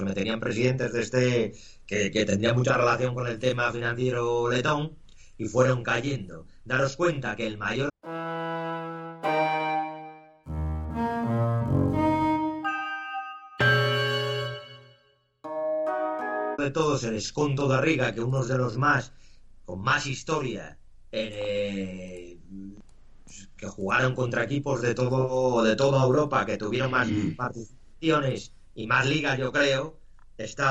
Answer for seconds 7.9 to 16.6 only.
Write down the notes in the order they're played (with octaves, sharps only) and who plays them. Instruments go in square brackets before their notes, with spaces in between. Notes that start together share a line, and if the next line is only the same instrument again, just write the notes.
[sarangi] E3
[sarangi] D#3 [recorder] G5
[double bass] D#2
A#3
A#2
F#1
D#4
[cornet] G5 [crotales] D#6 E7
[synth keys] B2 E6 [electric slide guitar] G#4 D5 [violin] C#5 F#6 [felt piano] G6
[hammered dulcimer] D#3
D#4 F#4 A#4 F#5
B3 G#4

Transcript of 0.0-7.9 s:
meterían presidentes de este, que, que tendrían mucha relación con el tema financiero letón, y fueron cayendo. Daros cuenta que el mayor